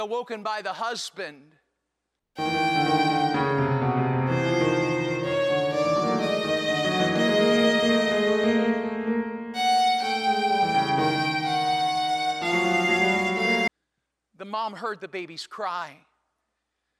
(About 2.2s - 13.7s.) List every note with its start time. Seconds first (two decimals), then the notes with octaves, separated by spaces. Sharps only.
2.38 D#3 G5
2.46 E3
2.54 D#3
2.75 D3
2.86 D#3
3.10 D3
3.34 C#3
3.58 C3
3.81 B2
3.97 C3
4.13 C3
4.29 E3 C5
4.46 F3
4.61 D#3
5.25 D#3 C#5
5.49 D3
5.73 D#3 D5
5.85 E3
5.96 F#3
6.03 A#3
6.09 A3
6.21 G#3 D#5
6.44 D#3
6.69 D3
6.84 F#3
7.00 E3
7.16 A#3 D#5
7.28 G#3
7.40 A#3
7.52 A#3
7.64 A#3
7.82 A#3
7.88 A3
8.11 G#3
8.27 A3
8.43 A#3
8.59 A#3
8.83 A3
9.07 A#3
9.55 F#5
10.03 A3 G5
10.27 G#3
10.50 G3
10.63 E3
10.74 C#3
10.86 C#3
10.98 D#3 G5
11.46 F#5
12.42 F3 F5
12.53 F#3
12.65 F3
12.89 F#3
13.01 G3
13.14 F#3
13.37 A3 F5
13.45 A#3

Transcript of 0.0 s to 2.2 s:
awoken by the husband?